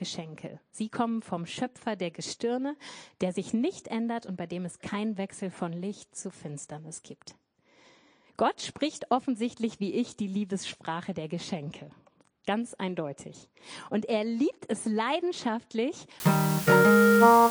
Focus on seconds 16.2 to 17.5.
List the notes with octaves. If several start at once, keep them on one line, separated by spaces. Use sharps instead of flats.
D#3 G3
D3 F#3 A#4 A#5
G#3
A#3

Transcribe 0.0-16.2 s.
Geschenke. Sie kommen vom Schöpfer der Gestirne, der sich nicht ändert und bei dem es keinen Wechsel von Licht zu Finsternis gibt. Gott spricht offensichtlich wie ich die Liebessprache der Geschenke. Ganz eindeutig. Und er liebt es leidenschaftlich,